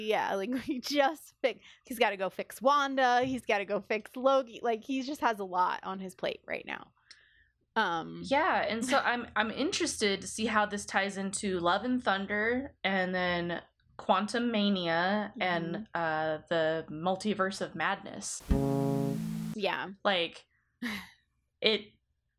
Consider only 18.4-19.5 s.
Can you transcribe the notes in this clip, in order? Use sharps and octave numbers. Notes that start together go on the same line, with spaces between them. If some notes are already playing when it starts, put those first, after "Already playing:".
C#3 E3 A3